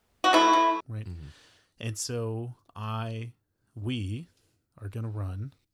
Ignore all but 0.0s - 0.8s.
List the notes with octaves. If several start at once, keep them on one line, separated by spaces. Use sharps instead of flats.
F#4
A3 E4
A3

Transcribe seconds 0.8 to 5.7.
Right. Mhm. And so I, we are going to run